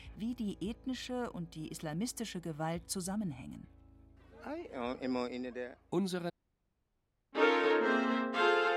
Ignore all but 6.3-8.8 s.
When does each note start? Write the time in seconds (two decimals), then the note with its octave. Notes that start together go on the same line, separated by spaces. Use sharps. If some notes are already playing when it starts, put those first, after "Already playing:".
7.35 C#4 D#4 F4 A4 A#4 C#5
7.80 A#3 C4 G#4 C5 E5
8.33 F4 G#4 A4 C5 F5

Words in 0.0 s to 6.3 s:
wie die ethnische und die islamistische Gewalt zusammenhängen. Unsere